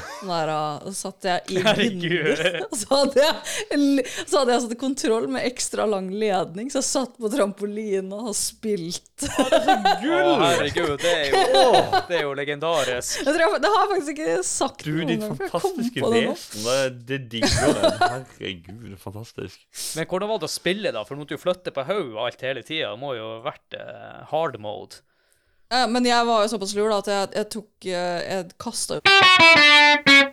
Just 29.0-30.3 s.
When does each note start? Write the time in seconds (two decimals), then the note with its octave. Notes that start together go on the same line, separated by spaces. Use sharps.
29.06 G4
29.23 F#4
29.40 E4
29.56 D4
30.08 C#4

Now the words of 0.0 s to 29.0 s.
Sånn Der, uh, satt jeg i vinduet. Og så hadde jeg, så hadde jeg satt kontroll med ekstra lang ledning, så jeg satt på trampolina og spilte. Å, herregud, det er jo, det er jo legendarisk. Jeg tror jeg, det har jeg faktisk ikke sagt Du, noen ditt gang, for jeg fantastiske vesen. Det, det digger det. Herregud, det er fantastisk. Men hvordan var det å spille, da? For du måtte jo flytte på hodet alt hele tida. Det må jo ha vært eh, hard mode. Ja, men jeg var jo såpass lur da, at jeg, jeg tok eh, Jeg kasta